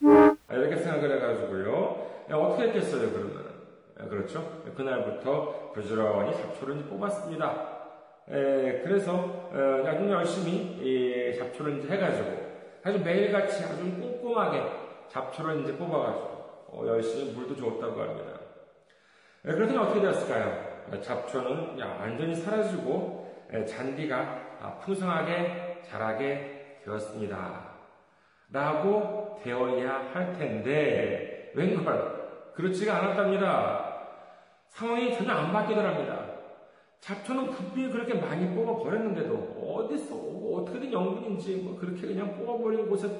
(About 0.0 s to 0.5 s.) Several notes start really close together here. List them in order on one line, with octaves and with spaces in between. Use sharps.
D4 G#4 D#4